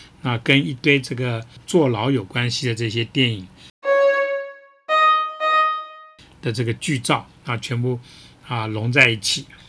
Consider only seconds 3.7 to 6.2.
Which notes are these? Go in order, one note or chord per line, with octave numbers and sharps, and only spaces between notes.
C#5
D#5
D#5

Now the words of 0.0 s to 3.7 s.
啊跟一堆这个坐牢有关系的这些电影